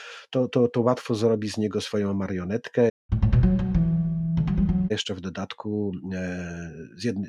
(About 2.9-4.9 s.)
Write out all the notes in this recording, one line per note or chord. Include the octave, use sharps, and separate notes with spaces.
A2
A2
B2
F#3
F#3
E3
D3
F#3
G3
F#3